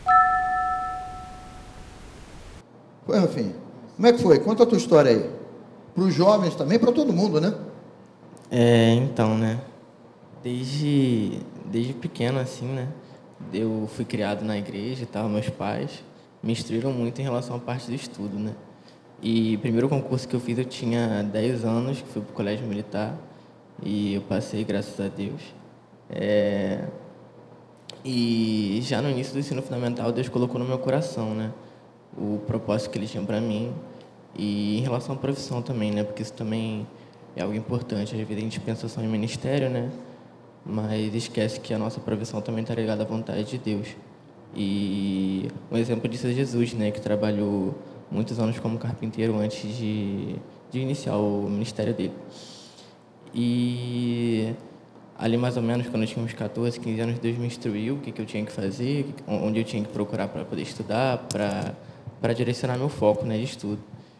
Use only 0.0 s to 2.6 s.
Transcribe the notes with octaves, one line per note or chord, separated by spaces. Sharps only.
F#5 E6 A6